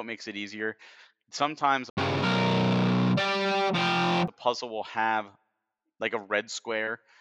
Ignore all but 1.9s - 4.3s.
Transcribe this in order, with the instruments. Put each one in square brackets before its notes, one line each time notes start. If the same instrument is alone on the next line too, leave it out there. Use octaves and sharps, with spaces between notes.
[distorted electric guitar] G2 C#3
B1 A#4
G3 G4
F3 G4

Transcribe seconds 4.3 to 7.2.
a puzzle will have like a red square,